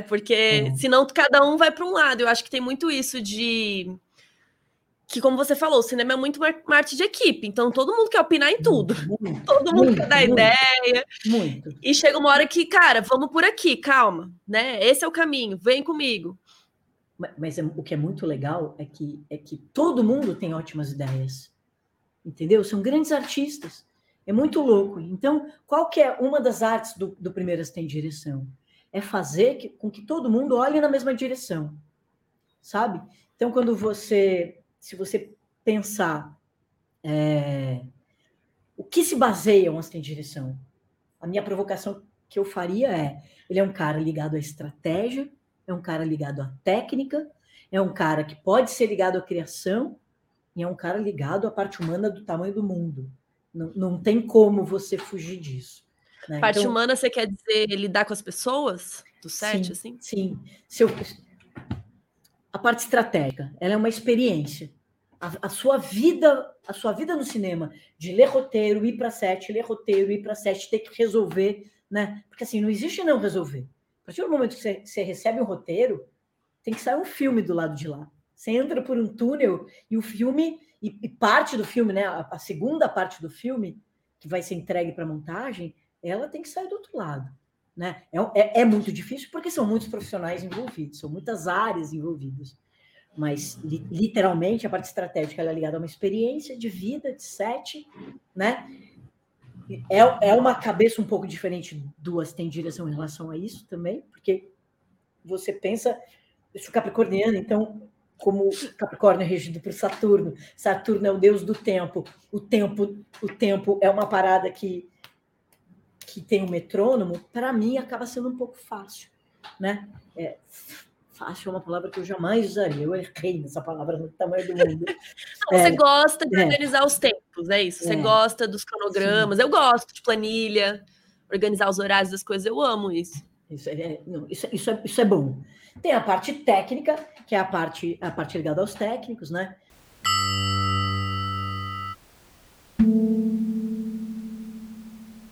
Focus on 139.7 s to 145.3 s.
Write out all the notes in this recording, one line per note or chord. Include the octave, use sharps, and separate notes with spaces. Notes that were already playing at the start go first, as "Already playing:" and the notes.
G2 D#6 E6 B6
F#3 A3 A#3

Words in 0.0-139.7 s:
Porque é. senão cada um vai para um lado. Eu acho que tem muito isso de que, como você falou, o cinema é muito uma arte de equipe, então todo mundo quer opinar em tudo. Muito, todo mundo muito, quer dar muito, ideia. Muito. E chega uma hora que, cara, vamos por aqui, calma, né? Esse é o caminho, vem comigo. Mas, mas é, o que é muito legal é que, é que todo mundo tem ótimas ideias entendeu? São grandes artistas. É muito louco. Então, qual que é uma das artes do, do Primeiras Tem Direção? É fazer que, com que todo mundo olhe na mesma direção, sabe? Então, quando você, se você pensar é, o que se baseia um assistente de direção, a minha provocação que eu faria é, ele é um cara ligado à estratégia, é um cara ligado à técnica, é um cara que pode ser ligado à criação, e é um cara ligado à parte humana do tamanho do mundo. Não, não tem como você fugir disso. Né? Parte então, humana, você quer dizer lidar com as pessoas do set, sim, assim? Sim. Se eu, a parte estratégica, ela é uma experiência. A, a, sua vida, a sua vida no cinema, de ler roteiro, ir para set, ler roteiro, ir para set, ter que resolver, né? Porque assim, não existe não resolver. A partir do momento que você, você recebe um roteiro, tem que sair um filme do lado de lá. Você entra por um túnel e o filme, e, e parte do filme, né? A, a, segunda parte do filme, que vai ser entregue para montagem, ela tem que sair do outro lado. Né? É, é, é, muito difícil porque são muitos profissionais envolvidos, são muitas áreas envolvidas. Mas, li, literalmente, a parte estratégica é ligada a uma experiência de vida, de set, né? É, é uma cabeça um pouco diferente do assistente direção em relação a isso também, porque você pensa, eu sou capricorniano, então como Capricórnio é regido por Saturno. Saturno é o deus do tempo. O tempo, o tempo é uma parada que que tem um metrônomo. Para mim acaba sendo um pouco fácil, né? É, fácil é uma palavra que eu jamais usaria. Eu errei nessa palavra no tamanho do mundo. Não, é, você gosta de é, organizar os tempos, é isso. Você é, gosta dos cronogramas. Sim. Eu gosto de planilha, organizar os horários das coisas. Eu amo isso. Isso é, não, isso, isso, é, isso é bom. Tem a parte técnica, que é a parte, a parte ligada aos técnicos, né?